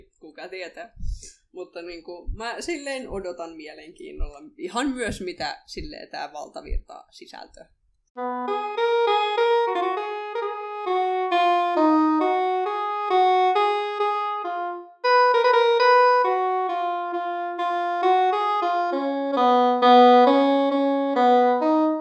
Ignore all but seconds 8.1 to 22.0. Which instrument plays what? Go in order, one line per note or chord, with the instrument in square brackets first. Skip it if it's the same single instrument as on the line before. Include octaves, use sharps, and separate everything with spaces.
[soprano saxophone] B3
G#4
A#4
G#4
A#4
F#4
F4
F#4
G#4
A#4
G#4
F#4
F4
D#4
F#4
G#4
F#4
G#4
G#4
F4
B4
A#4
B4
A#4
B4
F#4
F4
F4
F4
F#4
G#4
F4
C#4
C#4
B3
B3
C#4
C#4
B3
D#4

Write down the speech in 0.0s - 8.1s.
Kuka tietää. Mutta niin kuin, mä silleen odotan mielenkiinnolla ihan myös, mitä silleen tämä valtavirta sisältö